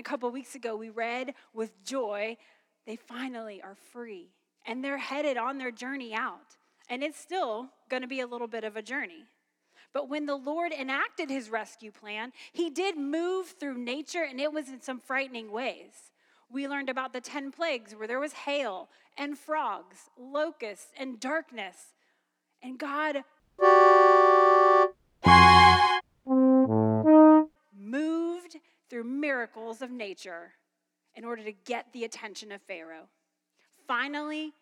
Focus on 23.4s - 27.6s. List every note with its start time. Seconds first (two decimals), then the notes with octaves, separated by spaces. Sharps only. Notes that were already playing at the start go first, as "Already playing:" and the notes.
23.61 F#4 G4 D5
25.26 F2 F#4 G#5 C6 C#6
26.28 C4
26.67 A2
27.04 D#4